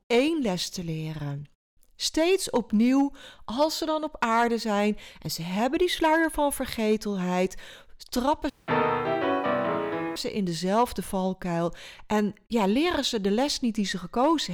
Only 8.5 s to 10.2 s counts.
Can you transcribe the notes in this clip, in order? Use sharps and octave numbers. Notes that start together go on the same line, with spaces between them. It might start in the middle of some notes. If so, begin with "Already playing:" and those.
D#2 B2 A#3 A4 A#4 D#5
E4 G4
C#4 F#4 B4
C2 B3 D5
A1 G#3
E3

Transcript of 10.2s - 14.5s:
ze in dezelfde valkuil en ja, leren ze de les niet die ze gekozen